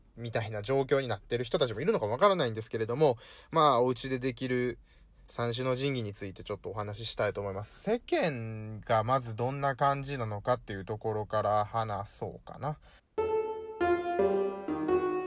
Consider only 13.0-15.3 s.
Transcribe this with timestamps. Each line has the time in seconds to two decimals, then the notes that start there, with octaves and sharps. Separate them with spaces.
13.18 A4
13.81 F4
14.19 G3
14.68 D#3
14.88 F#4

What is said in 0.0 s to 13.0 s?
みたいな状況になってる人たちもいるのかわからないんですけれども、まあ、お家でできる三種の神器についてちょっとお話ししたいと思います。世間がまずどんな感じなのかっていうところから話そうかな。